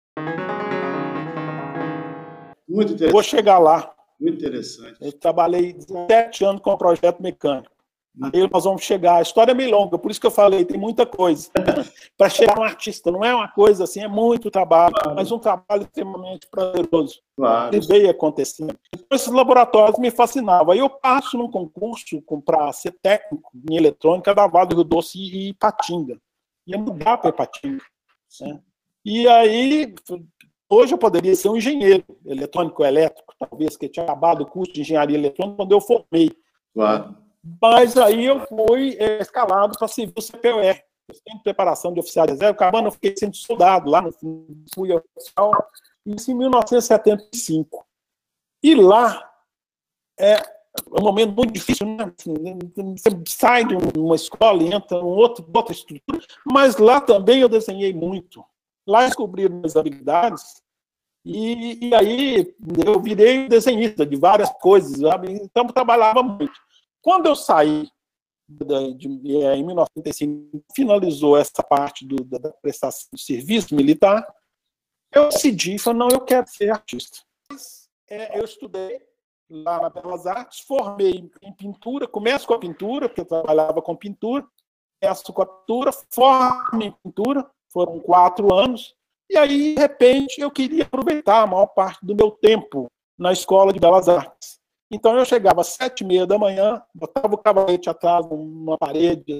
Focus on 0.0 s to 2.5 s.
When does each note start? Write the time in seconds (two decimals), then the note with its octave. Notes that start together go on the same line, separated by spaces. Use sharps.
0.17 D#3
0.27 E3
0.38 F#3
0.49 G#3
0.60 G#3
0.71 F#3
0.83 C#3
0.93 D#3
1.15 D#3
1.26 E3
1.37 D#3
1.48 D#3
1.58 C#3
1.75 E3
1.80 D#3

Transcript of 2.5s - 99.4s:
Muito interessante. Vou chegar lá. Muito interessante. Eu trabalhei sete anos com o projeto mecânico. Aí nós vamos chegar. A história é meio longa, por isso que eu falei, tem muita coisa. Para chegar um artista, não é uma coisa assim, é muito trabalho, claro. mas um trabalho extremamente prazeroso. Claro. E veio acontecendo. Então, esses laboratórios me fascinavam. Aí eu passo num concurso para ser técnico em eletrônica da Vale do Rio Doce e Ipatinga. Ia mudar para Ipatinga. Né? E aí, hoje eu poderia ser um engenheiro eletrônico elétrico, talvez, que tinha acabado o curso de engenharia eletrônica quando eu formei. Claro. Mas aí eu fui é, escalado para servir o CPOR, em preparação de oficial de reserva. Acabando, eu fiquei sendo soldado lá, no, fui oficial, isso em 1975. E lá é um momento muito difícil, né? Assim, você sai de uma escola e entra em outra, outra estrutura, mas lá também eu desenhei muito. Lá descobri minhas habilidades e, e aí eu virei desenhista de várias coisas, sabe? então trabalhava muito. Quando eu saí de, de, é, em 1995, finalizou essa parte do, da, prestação de serviço militar, eu decidi, falei, não, eu quero ser artista. É, eu estudei lá na Belas Artes, formei em pintura, começo com a pintura, porque eu trabalhava com pintura, começo com a pintura, formo em pintura, foram quatro anos, e aí, de repente, eu queria aproveitar a maior parte do meu tempo na Escola de Belas Artes. Então eu chegava às sete e meia da manhã, botava o cavalete atrás numa parede,